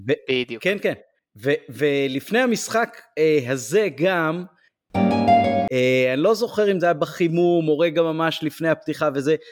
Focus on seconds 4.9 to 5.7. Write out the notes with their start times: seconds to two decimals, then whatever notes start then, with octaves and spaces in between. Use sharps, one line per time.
4.94 G#2 G3 A#3 C#4 G5
5.11 G#5
5.28 F5
5.44 C#5